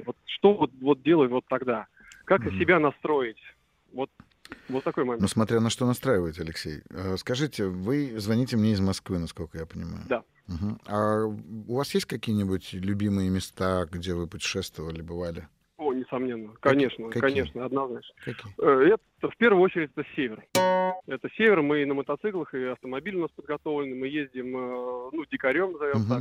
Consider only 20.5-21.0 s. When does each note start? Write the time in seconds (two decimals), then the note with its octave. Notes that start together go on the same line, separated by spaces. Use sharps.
20.55 F#3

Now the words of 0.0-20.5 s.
Вот что вот, вот делать вот тогда? Как mm-hmm. себя настроить? Вот, вот такой момент. Ну, смотря на что настраивать, Алексей. А, скажите, вы звоните мне из Москвы, насколько я понимаю. Да. Угу. А у вас есть какие-нибудь любимые места, где вы путешествовали, бывали? О, несомненно, конечно, Какие? конечно, однозначно. Какие? Э, это в первую очередь это север.